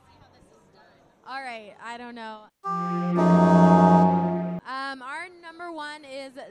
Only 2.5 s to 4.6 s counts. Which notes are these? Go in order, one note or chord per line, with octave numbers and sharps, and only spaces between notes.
F3 G4
F#2 A3 D#4 G#4